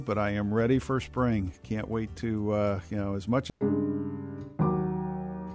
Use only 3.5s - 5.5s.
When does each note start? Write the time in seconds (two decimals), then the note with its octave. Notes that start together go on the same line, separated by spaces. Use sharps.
3.61 G2 C#3 G#3
4.59 D#2 F#3 D6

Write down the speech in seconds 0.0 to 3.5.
but I am ready for spring. Can't wait to uh, you know. As much